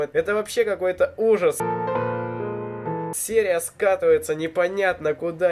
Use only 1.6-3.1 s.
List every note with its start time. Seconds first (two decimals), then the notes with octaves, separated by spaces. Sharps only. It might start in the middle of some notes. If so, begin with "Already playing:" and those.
Already playing: A#2 F3 A4 A#4
1.87 C5
1.95 A#2 B4
2.40 G#3
2.85 E3 A4